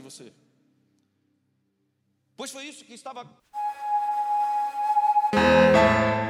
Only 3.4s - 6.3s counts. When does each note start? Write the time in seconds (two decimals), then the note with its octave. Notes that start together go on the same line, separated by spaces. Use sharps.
3.55 G#5
4.11 G#5
5.33 E2 G#3 C5
5.74 A2 E5 A5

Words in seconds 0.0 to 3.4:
de você. Pois foi isso que estava,